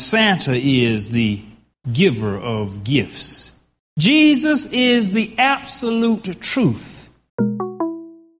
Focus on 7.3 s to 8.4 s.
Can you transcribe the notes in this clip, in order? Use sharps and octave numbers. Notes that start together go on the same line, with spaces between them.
B2 G#3 A#4
F#4
E4